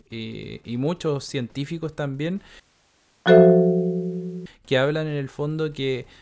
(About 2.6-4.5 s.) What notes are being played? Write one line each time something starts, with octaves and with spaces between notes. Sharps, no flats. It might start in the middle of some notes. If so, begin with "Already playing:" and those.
F3 F#3 F#4 A4 C5 E5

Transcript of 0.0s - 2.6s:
eh, y muchos científicos también